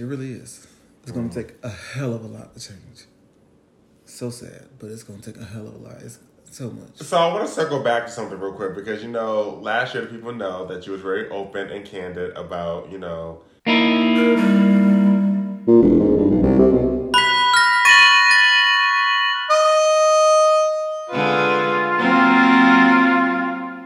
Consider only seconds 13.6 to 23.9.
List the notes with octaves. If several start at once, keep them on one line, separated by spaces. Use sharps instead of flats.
A#3 D#4 E4
A#4
G3
A#2
E1
G#2
G2
B1
C2
C3
B2
B5 F#6 B6
F6 A#6
C#6 A6 A#6 D#7 F#7
A6
D#5
D3 G#3 F4 B4
F#3 A#3 C4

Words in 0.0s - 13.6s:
It really is. It's going to mm. take a hell of a lot to change. So sad, but it's going to take a hell of a lot. It's so much. So I want to circle back to something real quick because you know last year the people know that you was very open and candid about you know